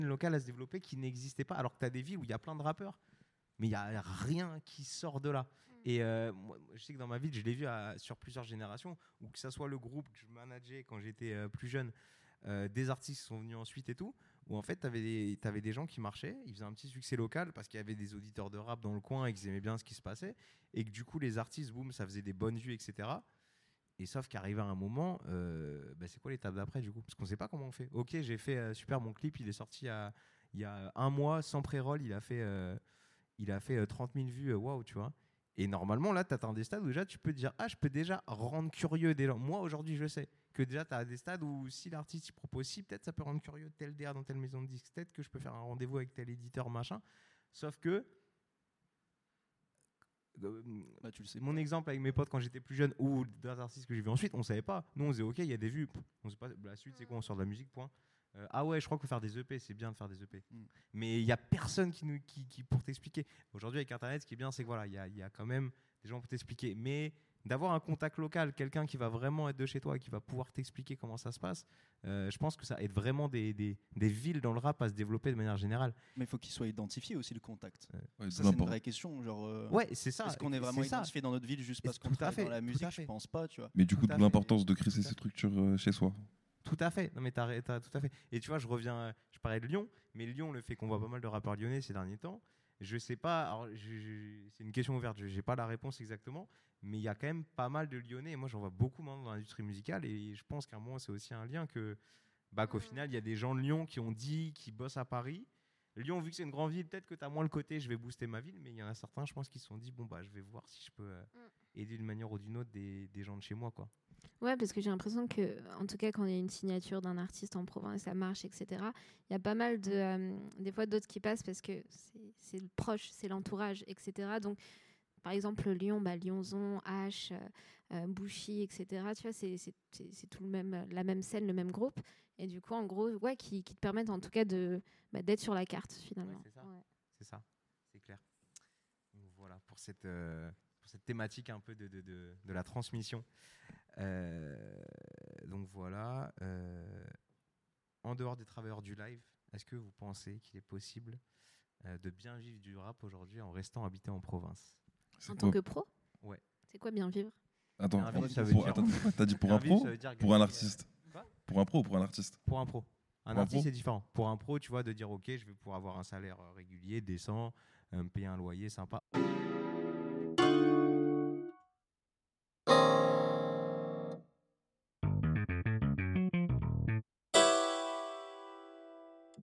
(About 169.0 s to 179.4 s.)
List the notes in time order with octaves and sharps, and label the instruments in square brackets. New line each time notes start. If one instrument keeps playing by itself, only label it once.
[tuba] E2 [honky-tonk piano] C#3 F3 G3
[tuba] D3 [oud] D#4 F4 [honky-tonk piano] F#5 C#6 F#7
[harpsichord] A#1 D#3 C4 C#4 A#5 D#6
[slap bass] G1
D#2
G#2
F2
A2
C#2
F#2
F#3
F3
B1
D#1
A2
[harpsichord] E4 G4 B4 C#5 E5 F#5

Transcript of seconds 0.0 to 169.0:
locale à se développer qui n'existait pas. Alors que tu as des villes où il y a plein de rappeurs, mais il n'y a rien qui sort de là. Et euh, moi, je sais que dans ma ville, je l'ai vu à- sur plusieurs générations, ou que ça soit le groupe que je manageais quand j'étais euh, plus jeune, euh, des artistes sont venus ensuite et tout, où en fait, tu avais, des- gens qui marchaient, ils faisaient un petit succès local parce qu'il y avait des auditeurs de rap dans le coin et qu'ils aimaient bien ce qui se passait, et que du coup, les artistes, boum, ça faisait des bonnes vues, etc. Et sauf qu'arrivé à un moment, euh, bah, c'est quoi l'étape d'après du coup? Parce qu'on sait pas comment on fait. Ok, j'ai fait euh, super mon clip, il est sorti il y a un mois sans pré-roll, il a fait, euh, il a fait euh, 30 000 vues, euh, waouh, tu vois. Et normalement, là, tu atteins des stades où déjà tu peux dire Ah, je peux déjà rendre curieux des gens. Moi, aujourd'hui, je sais que déjà, tu as des stades où si l'artiste il propose si, peut-être ça peut rendre curieux tel DA dans telle maison de disques, peut-être que je peux faire un rendez-vous avec tel éditeur, machin. Sauf que. euh, Bah, tu le sais. mon exemple avec mes potes quand j'étais plus jeune ou d'autres artistes que j'ai vu ensuite, on savait pas. Nous, on disait, ok, il y a des vues. On sait pas. La suite, c'est quoi On sort de la musique, point. Euh, ah ouais, je crois que faire des EP, c'est bien de faire des EP. Mm. Mais il y a personne qui, nous, qui, qui pour t'expliquer. Aujourd'hui, avec Internet, ce qui est bien, c'est que voilà, il y a, y a quand même des gens pour t'expliquer. Mais d'avoir un contact local, quelqu'un qui va vraiment être de chez toi et qui va pouvoir t'expliquer comment ça se passe, euh, je pense que ça aide vraiment des, des, des villes dans le rap à se développer de manière générale. Mais il faut qu'il soit identifié aussi, le contact. Ouais, Ça, de c'est une vraie question. Genre, euh, Ouais, c'est ça. Est-ce qu'on est vraiment c'est ça. identifié dans notre ville juste parce Tout qu'on à travaille fait, dans la musique? Je pense pas, tu vois. Mais du coup, l'importance de créer ces structures euh, chez soi? Tout à fait. Non, mais t'as, tout à fait. Et tu vois, je reviens, euh, je parlais de Lyon, mais Lyon, le fait qu'on voit pas mal de rappeurs lyonnais ces derniers temps, je sais pas, c'est une question ouverte, je j'ai pas la réponse exactement, mais il y a quand même pas mal de lyonnais, et moi j'en vois beaucoup maintenant dans l'industrie musicale, et je pense qu'à un moment, c'est aussi un lien que, bah, qu'au final, il y a des gens de Lyon qui ont dit, qui bossent à Paris. Lyon, vu que c'est une grande ville, peut-être que tu as moins le côté je vais booster ma ville, mais il y en a certains, je pense, qui se sont dit bon, bah, je vais voir si je peux euh, aider d'une manière ou d'une autre des, des gens de chez moi. quoi. Ouais, parce que j'ai l'impression que, en tout cas, quand il y a une signature d'un artiste en province, ça marche, etc. Il y a pas mal de, euh, des fois d'autres qui passent parce que c'est- le proche, c'est l'entourage, etc. Donc, par exemple, Lyon, bah, Lyonzon, H, euh, euh, Bouchy, etc. Tu vois, c'est c'est- c'est- c'est tout le même, la même scène, le même groupe. Et du coup, en gros, ouais, qui, qui te permettent en tout cas de bah, d'être sur la carte finalement. Ouais, c'est ça. Ouais. C'est clair. Voilà pour cette, euh, pour cette thématique un peu de, de, de, de la transmission. Euh, donc voilà. euh, en dehors des travailleurs du live, est-ce que vous pensez qu'il est possible euh, de bien vivre du rap aujourd'hui en restant habité en province? C'est En quoi tant que pro? Ouais. C'est quoi bien vivre? Attends, t'as dit pour un pro Pour un artiste? Pour un pro ou pour un artiste? Pour un pro. Un artiste, c'est différent. Pour un pro, tu vois, de dire, OK, je vais pouvoir avoir un salaire euh, régulier, décent, euh, me payer un loyer sympa.